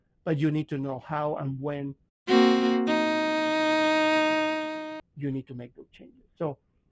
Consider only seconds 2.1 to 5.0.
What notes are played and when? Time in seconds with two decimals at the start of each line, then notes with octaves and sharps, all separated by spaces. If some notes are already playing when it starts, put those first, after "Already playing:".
2.28 A#3 C4 F#4
2.87 D#4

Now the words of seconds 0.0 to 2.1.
but you need to know how and when